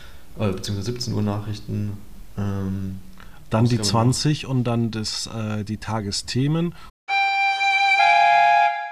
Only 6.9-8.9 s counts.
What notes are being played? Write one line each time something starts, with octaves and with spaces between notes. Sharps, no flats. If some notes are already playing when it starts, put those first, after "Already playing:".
G5
F5 G#5